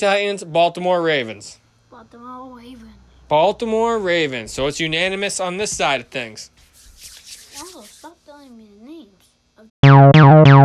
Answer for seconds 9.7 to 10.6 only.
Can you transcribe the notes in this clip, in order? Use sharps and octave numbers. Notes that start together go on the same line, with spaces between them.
C#3
D#3
C#3
D#3
C#3